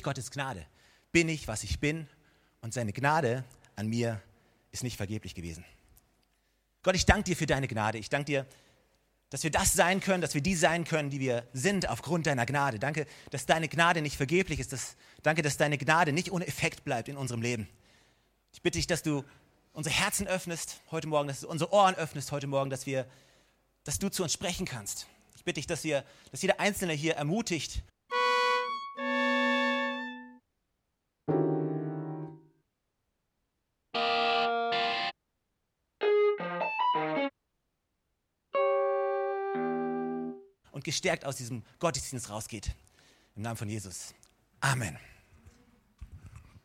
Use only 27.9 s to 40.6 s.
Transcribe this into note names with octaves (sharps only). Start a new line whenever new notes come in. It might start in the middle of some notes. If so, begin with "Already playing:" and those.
B4 C#6
B3 C#5 A5
D3 D#3 C#4 E4 F#4 G4
A#3 G4 D#5
G3 F4
G#4
F3
A5
B5
D#3
C#4
G4 C#5
E2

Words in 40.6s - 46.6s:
und gestärkt aus diesem Gottesdienst rausgeht. Im Namen von Jesus. Amen.